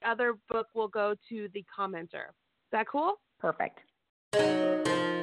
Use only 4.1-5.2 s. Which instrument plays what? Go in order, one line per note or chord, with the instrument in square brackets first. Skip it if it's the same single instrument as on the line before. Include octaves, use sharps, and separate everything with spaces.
[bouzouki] G#3
[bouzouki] F#3 [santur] D#4
[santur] D#5
[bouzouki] F3 [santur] A#4